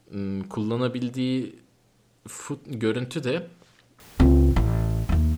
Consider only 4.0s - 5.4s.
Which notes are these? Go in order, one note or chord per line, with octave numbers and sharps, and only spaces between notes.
C#2 C4
A1
D#2 A3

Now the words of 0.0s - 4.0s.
kullanabildiği fut, görüntü de